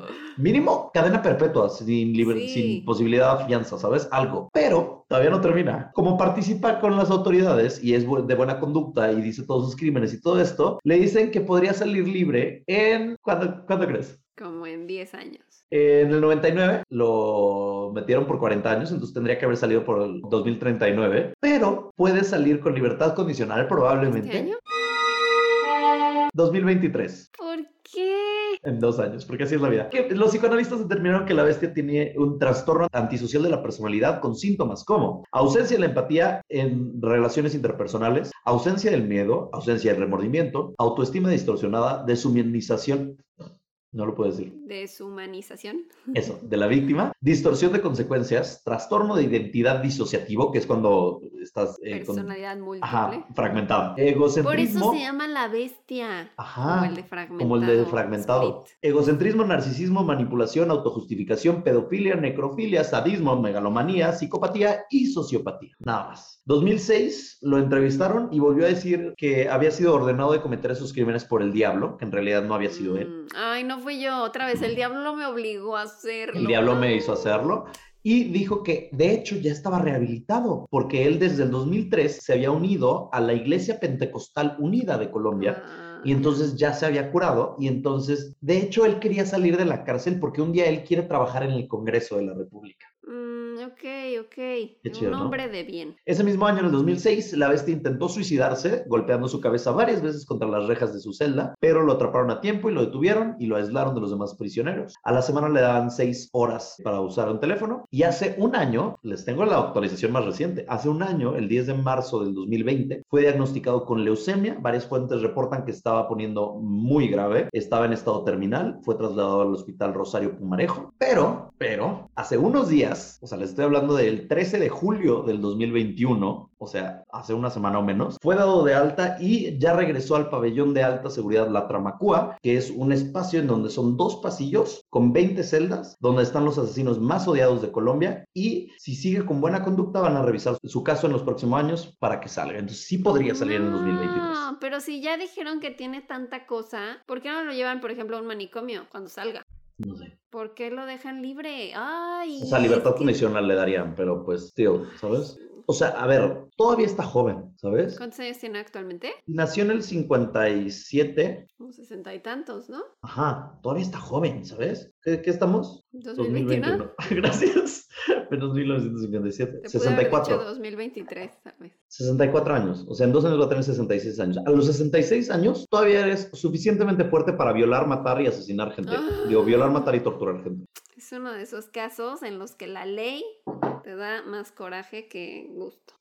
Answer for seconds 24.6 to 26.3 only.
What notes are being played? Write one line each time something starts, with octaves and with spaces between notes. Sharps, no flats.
A#4 D#6 B6
D4